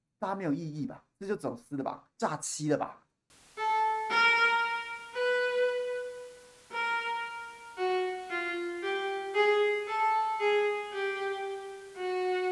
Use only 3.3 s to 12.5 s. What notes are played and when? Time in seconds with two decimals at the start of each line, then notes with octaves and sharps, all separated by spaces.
3.57 A4
4.10 A#4
5.14 B4
6.72 A#4
7.78 F#4
8.30 F4
8.83 G4
9.34 G#4
9.87 A4
10.40 G#4
10.93 G4
11.97 F#4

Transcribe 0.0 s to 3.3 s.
大家没有异议吧？这就走私了吧？诈欺了吧？